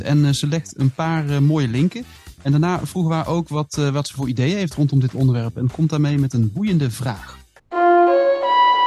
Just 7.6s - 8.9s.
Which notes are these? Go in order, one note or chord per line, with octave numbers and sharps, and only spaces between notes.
F4
C#5
B5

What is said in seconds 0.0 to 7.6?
En eh, ze legt een paar eh, mooie linken. En daarna vroegen we haar ook wat, wat ze voor ideeën heeft rondom dit onderwerp. En komt daarmee met een boeiende vraag.